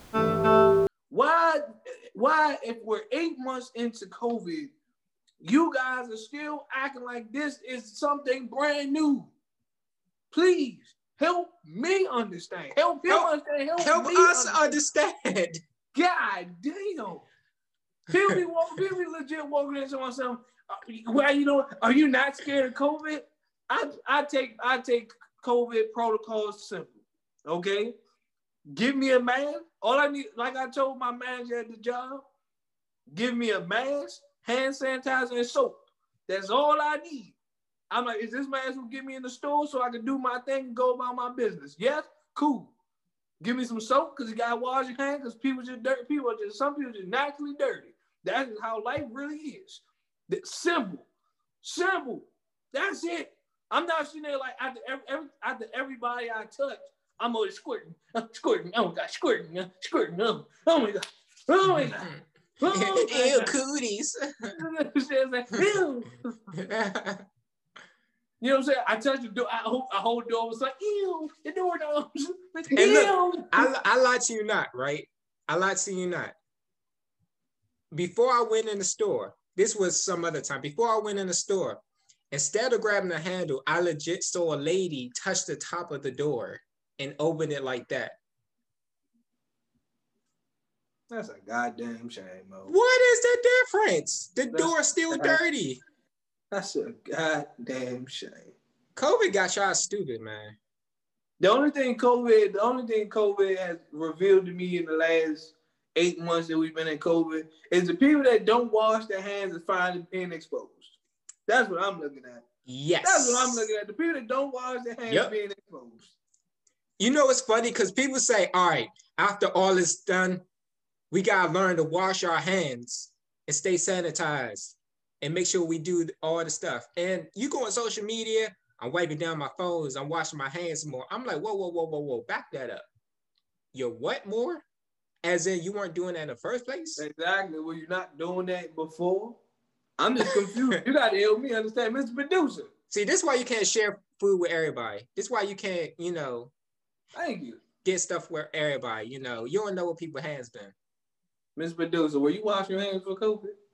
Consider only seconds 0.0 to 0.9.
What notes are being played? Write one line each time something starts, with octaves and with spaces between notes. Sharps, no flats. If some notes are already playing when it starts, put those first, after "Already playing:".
G2 E3 G3 A3 D4
A3